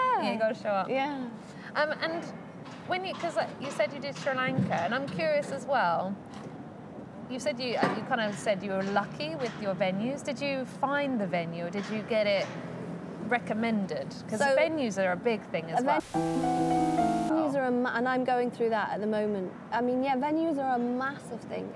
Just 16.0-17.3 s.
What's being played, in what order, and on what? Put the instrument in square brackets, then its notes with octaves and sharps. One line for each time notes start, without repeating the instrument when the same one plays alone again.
[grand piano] E3 G5
C4
F#5
E3
F#5
D#4
A3 F5